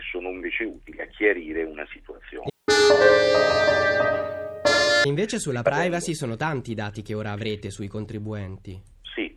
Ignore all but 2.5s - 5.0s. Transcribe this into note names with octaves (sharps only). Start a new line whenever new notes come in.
D4 G#4
D5
G4 C5
D#5
D#5
D5
D#5
F4 D5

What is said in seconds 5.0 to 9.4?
E invece sulla privacy sono tanti i dati che ora avrete sui contribuenti.